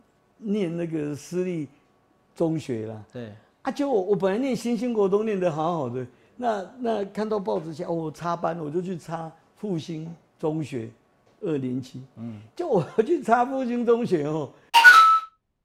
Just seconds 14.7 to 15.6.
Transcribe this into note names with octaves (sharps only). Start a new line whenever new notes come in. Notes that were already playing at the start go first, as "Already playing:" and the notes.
A#5
F#6
E6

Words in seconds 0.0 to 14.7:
念那个私立中学啦，对。啊，就我我本来念新兴国都念得好好的，那那看到报纸写我插班，我就去插复兴中学二年级，嗯，就我去插复兴中学哦，